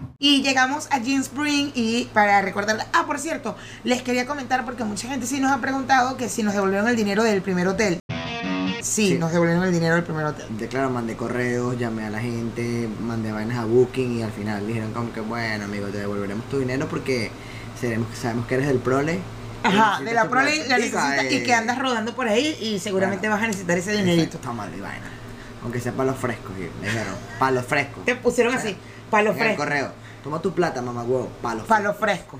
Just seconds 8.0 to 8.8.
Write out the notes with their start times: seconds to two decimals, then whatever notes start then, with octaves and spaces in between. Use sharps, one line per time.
8.10 E2
8.26 A#3
8.43 F#2
8.67 A#3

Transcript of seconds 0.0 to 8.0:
Y llegamos a Jean Spring y para recordarles, ah, por cierto, les quería comentar porque mucha gente sí nos ha preguntado que si nos devolvieron el dinero del primer hotel.